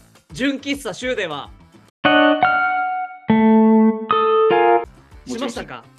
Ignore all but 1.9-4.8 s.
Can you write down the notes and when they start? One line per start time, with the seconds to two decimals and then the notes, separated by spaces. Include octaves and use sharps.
2.05 D4 C#5 D#5 F#5
2.43 F#5 F6
3.30 A3
4.11 A4 D#6
4.51 F4 A#4 F5 G#5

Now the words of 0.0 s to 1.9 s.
純喫茶州では